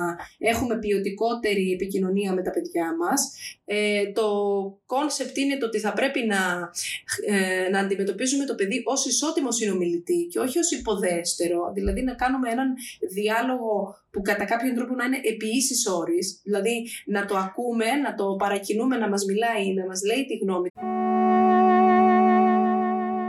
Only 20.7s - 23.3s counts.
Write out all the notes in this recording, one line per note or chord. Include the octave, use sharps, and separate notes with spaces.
A3 F#4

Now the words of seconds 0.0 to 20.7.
έχουμε ποιοτικότερη επικοινωνία με τα παιδιά μας. Ε, το concept είναι το ότι θα πρέπει να, ε, να αντιμετωπίζουμε το παιδί ως ισότιμο συνομιλητή και όχι ως υποδέστερο. Δηλαδή να κάνουμε έναν διάλογο που κατά κάποιον τρόπο να είναι επί ίσοις όροις. Δηλαδή να το ακούμε, να το παρακινούμε να μας μιλάει, να μας λέει τη γνώμη